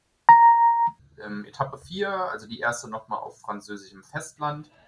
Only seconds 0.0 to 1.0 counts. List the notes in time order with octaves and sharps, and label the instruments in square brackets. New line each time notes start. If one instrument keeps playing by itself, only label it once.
[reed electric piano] A#5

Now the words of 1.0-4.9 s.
Ähm, Etappe 4, also die erste nochmal auf französischem Festland.